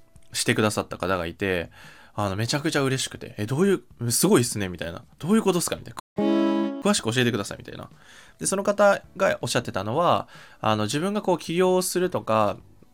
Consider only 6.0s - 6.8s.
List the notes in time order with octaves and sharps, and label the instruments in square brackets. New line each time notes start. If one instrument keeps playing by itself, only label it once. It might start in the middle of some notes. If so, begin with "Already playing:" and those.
[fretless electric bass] G#3 [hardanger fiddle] C#4 [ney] E4